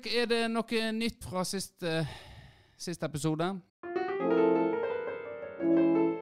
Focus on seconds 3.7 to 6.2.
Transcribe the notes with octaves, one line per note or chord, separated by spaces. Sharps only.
F4
F#4
G4
F3 A3 C4 E4 G#4
A#4
A4
A4
A#4
C5
B4
C5
D5
C#5
E3 G#3 C#4 E4 C#5
C#5
C5
A4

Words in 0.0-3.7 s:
Er det noe nytt fra sist, eh, siste episode.